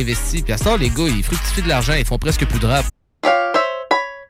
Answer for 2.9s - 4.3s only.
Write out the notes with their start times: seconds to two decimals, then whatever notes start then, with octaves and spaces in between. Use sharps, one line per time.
3.23 F4 G4 C#5 F5
3.54 C5 C#5 E5
3.91 C#5 B5